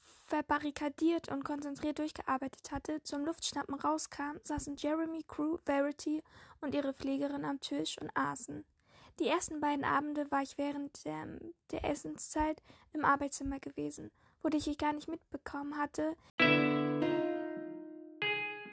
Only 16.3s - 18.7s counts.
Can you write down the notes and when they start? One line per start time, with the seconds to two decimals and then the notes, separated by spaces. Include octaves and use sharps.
16.40 D3 B3 E4 E5
17.02 D#4 F4
18.22 G#4